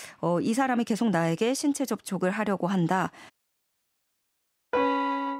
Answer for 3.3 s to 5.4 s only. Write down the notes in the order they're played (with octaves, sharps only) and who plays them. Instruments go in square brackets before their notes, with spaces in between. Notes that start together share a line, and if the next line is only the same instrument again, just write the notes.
[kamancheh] C#4 B5 [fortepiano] B4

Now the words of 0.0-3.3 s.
어, 이 사람이 계속 나에게 신체 접촉을 하려고 한다.